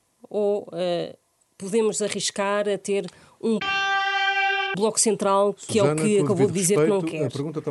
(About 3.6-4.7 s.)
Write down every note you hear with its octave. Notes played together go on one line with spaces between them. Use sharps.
G4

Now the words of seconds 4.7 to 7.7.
bloco central que Susana, é o que acabou de dizer respeito, que não quer? A pergunta está